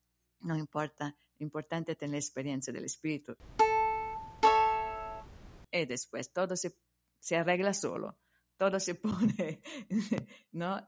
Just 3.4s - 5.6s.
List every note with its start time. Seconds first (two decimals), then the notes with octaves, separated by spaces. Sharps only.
3.59 A4
4.43 A4 C#5 E5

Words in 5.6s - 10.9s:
Y después todo se, se arregla solo todo se pone ¿no?